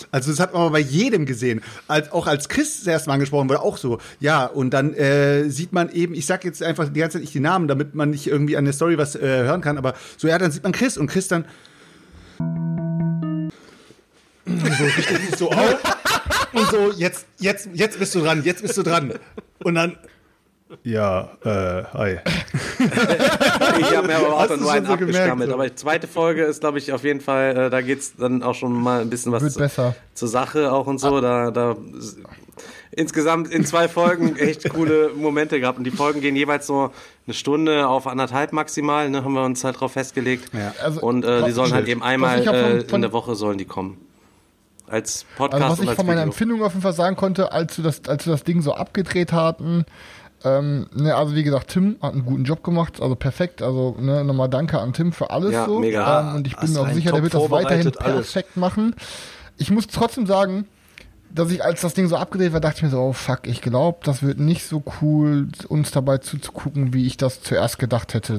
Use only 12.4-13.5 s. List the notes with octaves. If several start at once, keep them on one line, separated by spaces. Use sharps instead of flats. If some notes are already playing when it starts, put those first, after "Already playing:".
Already playing: E3 B3
E3
E3
E3
D#4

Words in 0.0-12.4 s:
Also das hat man bei jedem gesehen. Als, auch als Chris das erste Mal angesprochen wurde, auch so, ja, und dann äh, sieht man eben, ich sag jetzt einfach die ganze Zeit nicht die Namen, damit man nicht irgendwie an der Story was äh, hören kann, aber so, ja, dann sieht man Chris und Chris dann